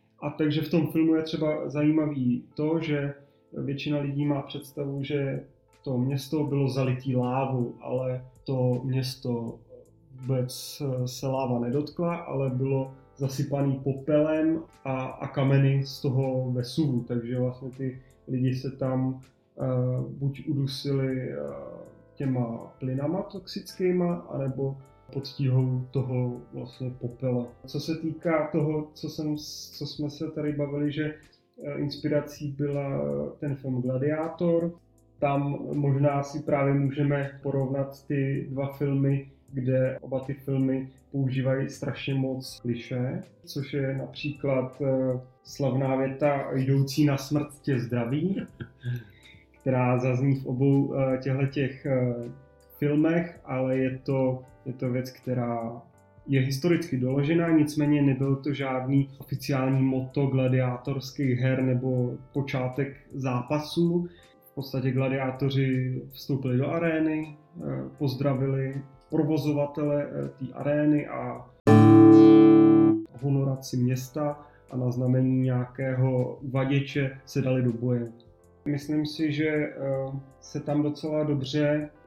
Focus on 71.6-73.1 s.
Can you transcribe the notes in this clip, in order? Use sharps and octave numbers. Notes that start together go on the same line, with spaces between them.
A2 D3